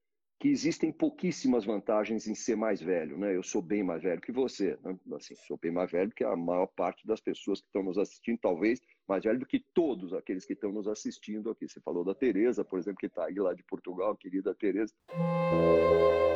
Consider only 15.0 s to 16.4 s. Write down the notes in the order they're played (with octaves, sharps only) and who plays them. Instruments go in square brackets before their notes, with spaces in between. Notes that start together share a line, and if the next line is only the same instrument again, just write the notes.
[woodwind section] E3 [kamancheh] C5
[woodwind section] E2
E2